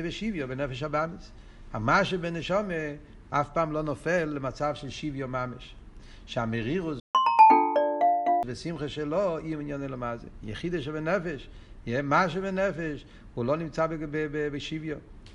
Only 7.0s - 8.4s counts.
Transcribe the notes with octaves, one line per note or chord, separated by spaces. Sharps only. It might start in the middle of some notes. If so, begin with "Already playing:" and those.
C6
A#5
A5
D4 F4 A4 G5
D5
F5
D4 F4 F5